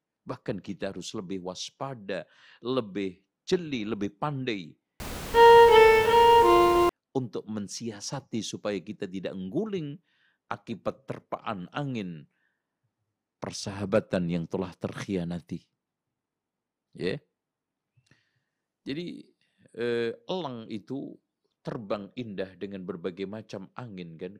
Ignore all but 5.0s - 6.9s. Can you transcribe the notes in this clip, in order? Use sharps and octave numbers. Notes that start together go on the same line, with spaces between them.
A#4
A4
A#4
F4